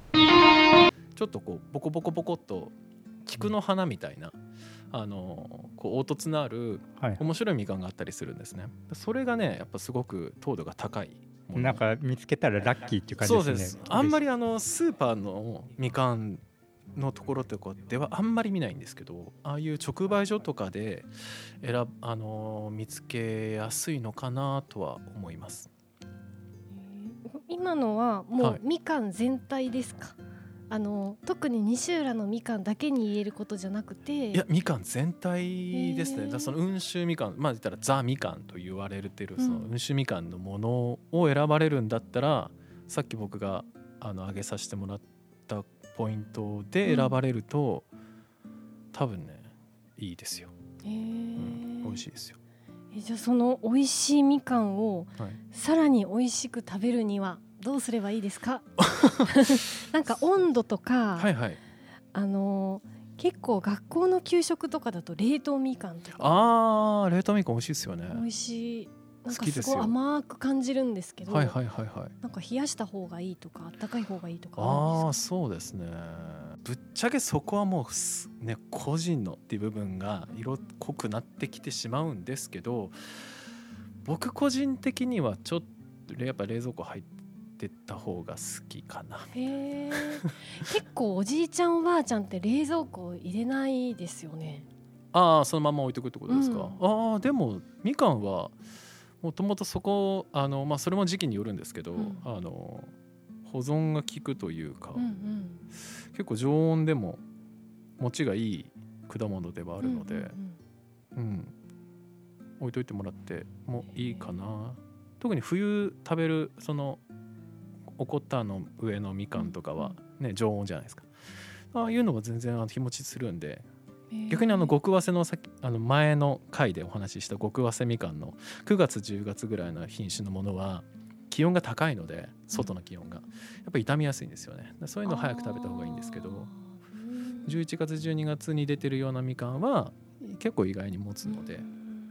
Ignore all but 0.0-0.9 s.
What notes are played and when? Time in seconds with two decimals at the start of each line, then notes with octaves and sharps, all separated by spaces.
0.15 D#4
0.28 F4
0.42 D#4
0.73 F4